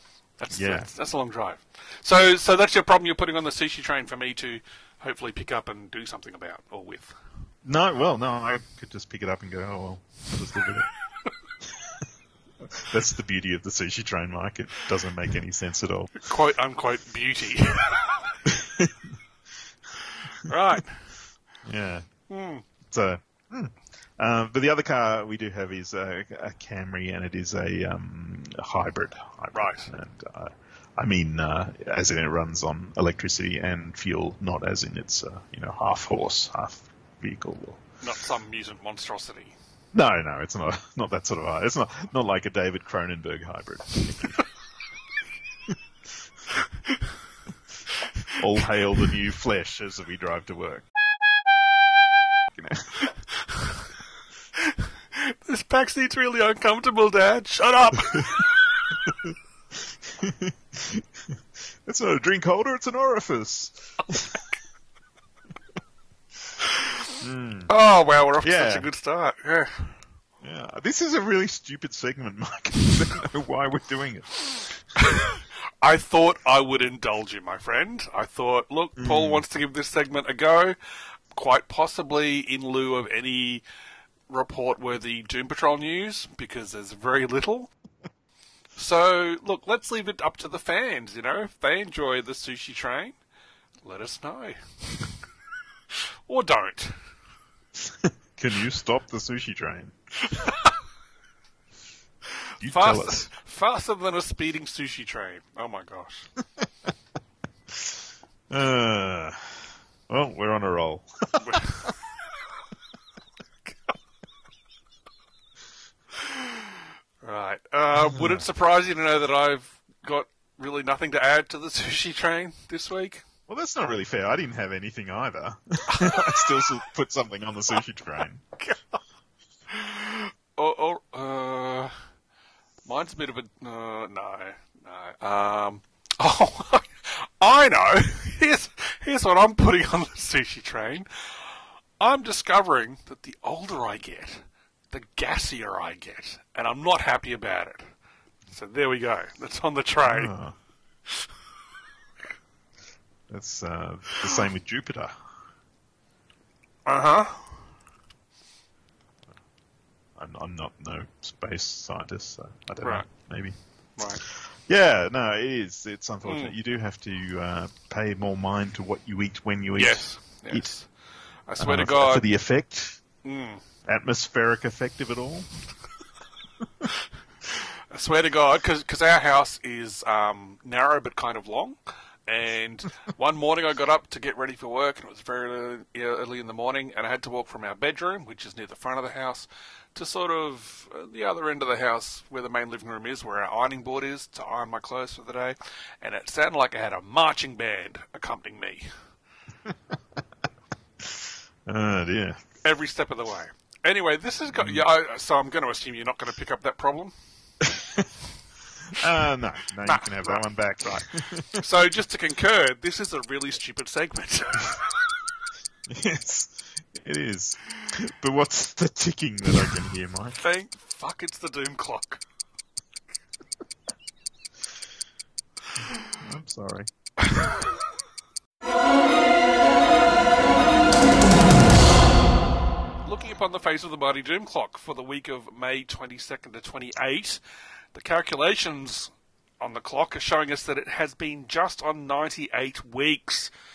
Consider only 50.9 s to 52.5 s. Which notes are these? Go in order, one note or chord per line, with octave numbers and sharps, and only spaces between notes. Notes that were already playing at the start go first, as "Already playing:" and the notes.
G#5
G#5
G5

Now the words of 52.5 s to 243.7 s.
You know. This back seat's really uncomfortable, Dad. Shut up. It's not a drink holder; it's an orifice. Hmm. oh wow, we're off to such a good start. Yeah. Yeah, this is a really stupid segment, Mike. I don't know why we're doing it. I thought I would indulge you, my friend. I thought, look, Paul hmm. wants to give this segment a go, quite possibly in lieu of any report-worthy Doom Patrol news, because there's very little. So, look, let's leave it up to the fans, you know? If they enjoy the sushi train, let us know. or don't. Can you stop the sushi train? you tell Faster, us. faster than a speeding sushi train. Oh my gosh. Uh, well, we're on a roll. Right. Uh, would it surprise you to know that I've got really nothing to add to the sushi train this week? Well, that's not really fair. I didn't have anything either. I still s- put something on the sushi train. Or, or uh, mine's a bit of a uh, no, no. Um, oh, I know. Here's here's what I'm putting on the sushi train. I'm discovering that the older I get, the gassier I get, and I'm not happy about it. So there we go. That's on the train. Ah. That's uh, the same with Jupiter. Uh huh. I'm, I'm not no space scientist, so I don't Right. know. Maybe. Right. Yeah, no, it is. It's unfortunate. Mm. You do have to uh, pay more mind to what you eat when you eat. Yes. Yes. Eat. I swear to Uh, God. For the effect, Mm. atmospheric effect of it all. I swear to God, because our house is um, narrow but kind of long. And one morning I got up to get ready for work, and it was very early, in the morning, and I had to walk from our bedroom, which is near the front of the house, to sort of uh, the other end of the house where the main living room is, where our ironing board is, to iron my clothes for the day. And it sounded like I had a marching band accompanying me Oh dear. Every step of the way. Anyway, this is got, yeah, I, so I'm going to assume you're not going to pick up that problem. Uh, no, no, Nah, you can have that one back. Right. So just to concur, this is a really stupid segment. yes, it is. But what's the ticking that I can hear, Mike? Thank fuck it's the doom clock. I'm sorry. Looking upon the face of the mighty doom clock for the week of May 22nd to 28, the calculations on the clock are showing us that it has been just on 98 weeks